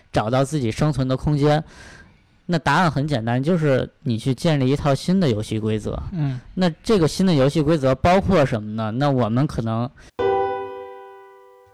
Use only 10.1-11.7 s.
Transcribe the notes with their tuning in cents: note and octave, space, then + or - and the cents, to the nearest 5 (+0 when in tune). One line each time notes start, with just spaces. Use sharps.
G4 -5 B4 +0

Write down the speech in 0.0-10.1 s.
找到自己生存的空间？那答案很简单，就是你去建立一套新的游戏规则。嗯，那这个新的游戏规则包括什么呢？那我们可能